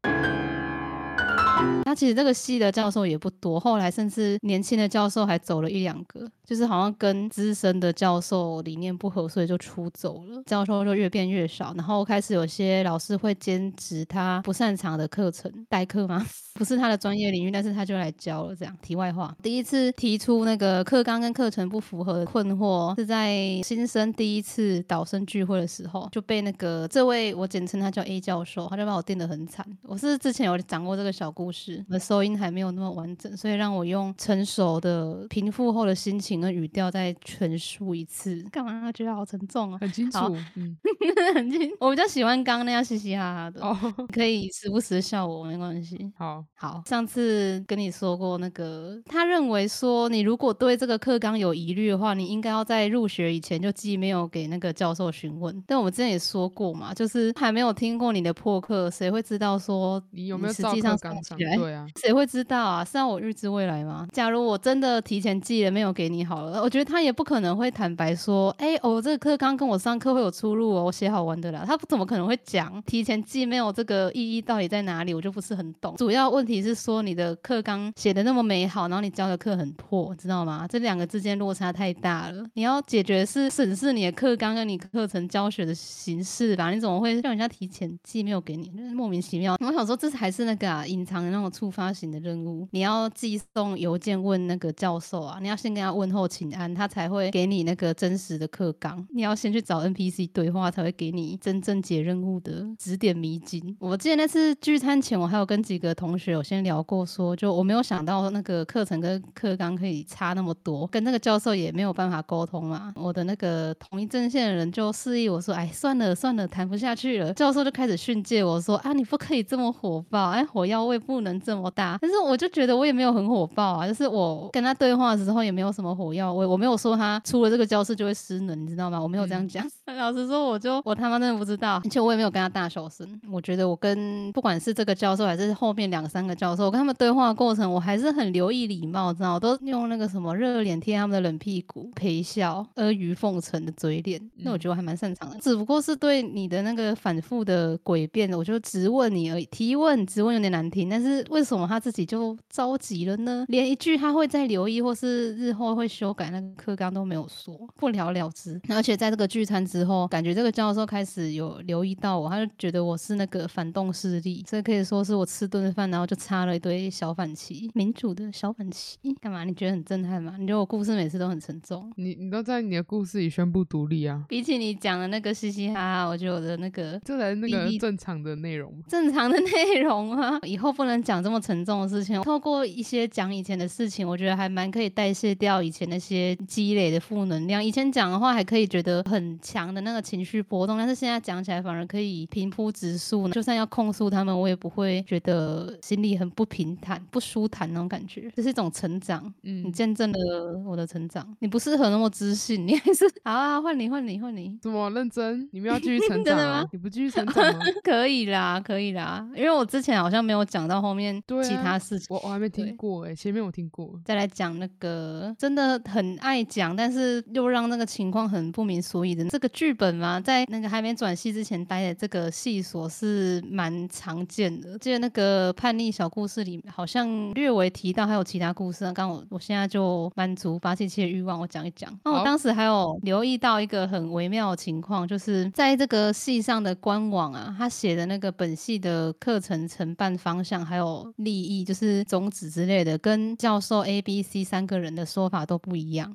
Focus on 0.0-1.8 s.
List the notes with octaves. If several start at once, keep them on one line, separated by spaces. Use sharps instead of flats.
D2 C#3 E3 G#6
G6
F#6
F6
E6
C6
C3 F3 B5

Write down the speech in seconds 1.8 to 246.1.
那其实这个系的教授也不多，后来甚至年轻的教授还走了一两个，就是好像跟资深的教授理念不合，所以就出走了。教授就越变越少，然后开始有些老师会兼职他不擅长的课程代课吗？不是他的专业领域，但是他就来教了。这样题外话，第一次提出那个课纲跟课程不符合的困惑，是在新生第一次导生聚会的时候，就被那个这位我简称他叫 A 教授，他就把我电得很惨。我是之前有讲过这个小故事，我的收音还没有那么完整，所以让我用成熟的平复后的心情跟语调再陈述一次。干嘛？觉得好沉重啊。很清楚，嗯，很清。我比较喜欢刚刚那样嘻嘻哈哈的，哦，可以时不时笑我，没关系。好。好，上次跟你说过那个，他认为说你如果对这个课纲有疑虑的话，你应该要在入学以前就寄没有给那个教授询问。但我们之前也说过嘛，就是还没有听过你的破课，谁会知道说你有没有照到际上上，对啊，谁会知道啊？是让我预知未来吗？假如我真的提前寄了没有给你好好了，我觉得他也不可能会坦白说，哎、哦，这个课纲跟我上课会有出入哦，我写好玩的啦。他怎么可能会讲提前寄没有这个意义到底在哪里？我就不是很懂。主要问题是说你的课纲写的那么美好，然后你教的课很破，知道吗？这两个之间落差太大了。你要解决是审视你的课纲跟你课程教学的形式吧？你怎么会让人家提前寄没有给你？就是莫名其妙。我想说，这还是那个啊，隐藏的那种触发型的任务。你要寄送邮件问那个教授啊，你要先跟他问候请安，他才会给你那个真实的课纲。你要先去找 NPC 对话，才会给你真正解任务的指点迷津。我记得那次聚餐前，我还有跟几个同学有先聊过说就我没有想到那个课程跟课纲可以差那么多，跟那个教授也没有办法沟通嘛。我的那个同一阵线的人就示意我说，哎，算了算了，谈不下去了。教授就开始训诫我说，啊，你不可以这么火爆，哎，火药味不能这么大。但是我就觉得我也没有很火爆啊，就是我跟他对话的时候也没有什么火药我，我没有说他出了这个教室就会失能，你知道吗？我没有这样讲。老实说，我就 我他妈真的不知道，而且我也没有跟他大小声。我觉得我跟不管是这个教授还是后面两三个教授，我跟他们对话过程，我还是很留意礼貌，知道？我都用那个什么热脸贴他们的冷屁股，陪笑、阿谀奉承的嘴脸。那我觉得我还蛮擅长的，只不过是对你的那个反复的诡辩，我就直问你而已。提问直问有点难听，但是为什么他自己就着急了呢？连一句他会再留意或是日后会修改那个课纲都没有说，不了了之。而且在这个聚餐之后，感觉这个教授开始有留意到我，他就觉得我是那个反动势力，这可以说是我吃顿饭，然后就插了一堆小反旗，民主的小反旗。干嘛？你觉得很震撼吗？你觉得我故事每次都很沉重？你你都在你的故事里宣布独立啊，比起你讲的那个嘻嘻哈哈，我觉得我的那个这才是那个正常的内容。正常的内容啊， 以后不能讲这么沉重的事情。透过一些讲以前的事情，我觉得还蛮可以代谢掉以前那些积累的负能量。以前讲的话还可以觉得很强的那个情绪波动，但是现在讲起来反而可以平铺直述。就算要控诉他们，我也不会觉得心里很不平坦、不舒坦那种感觉。这是一种成长，嗯你嗯，见证了我的成长。你不适合那么自信，你还是好啊，换你，换你，换你。怎么认真？你们要继续 成长啊真的吗？你不继续成长吗？可以啦，可以啦，因为我之前好像没有讲到后面其他事情。我我还没听过哎，前面我听过。再来讲那个真的很爱讲，但是又让那个情况很不明所以的这个剧本嘛，在那个还没转系之前待的这个系所是蛮常见的。记得那个叛逆小故事里好像略微提到还有其他故事，刚我我现在就满足八七七的欲望，我讲一讲。那我当时还有留意到一个很微妙的情况，就是在这个系上的官网啊，他写的那个本系的课程承办方向还有利益，就是宗旨之类的，跟教授 A、B、C 三个人的说法都不一样。